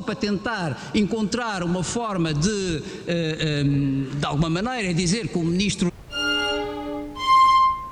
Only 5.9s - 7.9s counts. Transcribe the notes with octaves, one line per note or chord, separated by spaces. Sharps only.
D4 G#4 F6
C6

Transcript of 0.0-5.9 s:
para tentar encontrar uma forma de, eh, ehm, de alguma maneira, dizer que o Ministro